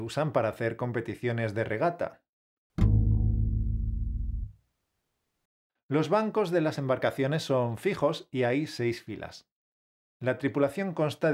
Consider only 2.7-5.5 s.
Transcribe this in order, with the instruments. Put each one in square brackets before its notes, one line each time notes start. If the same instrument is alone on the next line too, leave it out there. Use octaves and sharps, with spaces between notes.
[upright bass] D1 G#1